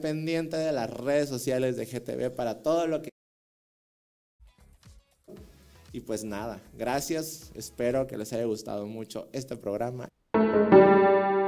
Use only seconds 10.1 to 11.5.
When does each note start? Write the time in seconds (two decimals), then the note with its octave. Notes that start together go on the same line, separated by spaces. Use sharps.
10.34 A3
10.53 G#3
10.72 G3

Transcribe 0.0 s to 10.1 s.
pendiente de las redes sociales de GTV para todo lo que... Y pues nada, gracias. Espero que les haya gustado mucho este programa,